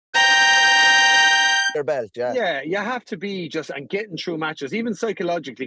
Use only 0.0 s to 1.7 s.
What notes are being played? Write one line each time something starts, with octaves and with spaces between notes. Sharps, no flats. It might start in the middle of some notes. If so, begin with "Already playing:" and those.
G5 A#5 G6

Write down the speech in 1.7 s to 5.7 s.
your belt. Yeah, yeah, you have to be just and getting through matches, even psychologically